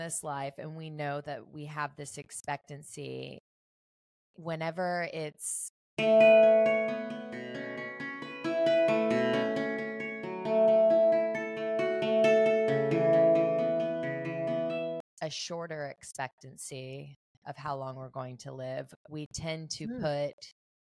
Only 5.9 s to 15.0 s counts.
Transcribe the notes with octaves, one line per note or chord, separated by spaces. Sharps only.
A3
B4
C#5
C#5
B3
B3
B2
C#4
C#4
C#4
B4
E4
B4
A3
B2
C#4
C#4
C#4
C#5
F#3
A3
A3
E4
E4
A4
A3
F#4
A3
A4
A4
C#3
E3
C#3
E3
B3
B3
C#3
E3
B3
E5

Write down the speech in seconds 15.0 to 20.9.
a shorter expectancy of how long we're going to live, we tend to mm. put